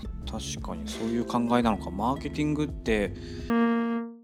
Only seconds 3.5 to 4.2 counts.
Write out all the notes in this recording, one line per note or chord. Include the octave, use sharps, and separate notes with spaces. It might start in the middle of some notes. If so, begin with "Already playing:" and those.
Already playing: A#3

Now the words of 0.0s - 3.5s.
確かにそういう考えなのか。マーケティングって